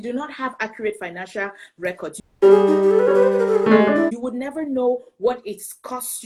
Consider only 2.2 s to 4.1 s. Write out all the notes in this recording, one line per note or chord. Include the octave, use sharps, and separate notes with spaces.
G3 G4
G#4
D#4
G4
A4
B4
G3 C#5
B4
C5
B4
A#4
A4
G#4
A#4
A3
G#3 A4
G4
D4
E4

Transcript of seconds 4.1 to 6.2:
you would never know what it costs